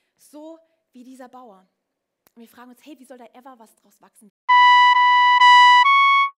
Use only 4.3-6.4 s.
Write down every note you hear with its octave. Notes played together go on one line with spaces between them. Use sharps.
B5
B5
B5
C#6